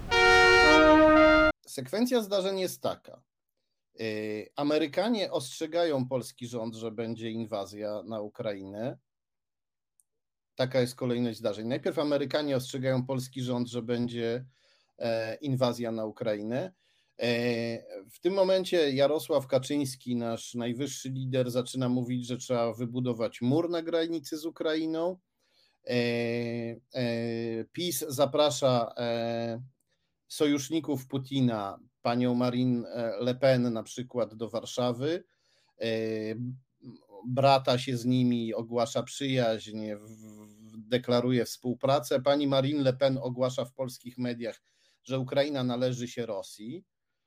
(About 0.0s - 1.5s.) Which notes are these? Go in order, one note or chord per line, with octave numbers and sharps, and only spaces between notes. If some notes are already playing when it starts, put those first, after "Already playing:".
F#4 A#4
D#4
F5